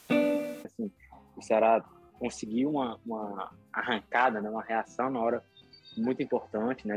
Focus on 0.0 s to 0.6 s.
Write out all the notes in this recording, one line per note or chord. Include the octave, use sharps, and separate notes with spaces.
B3 D4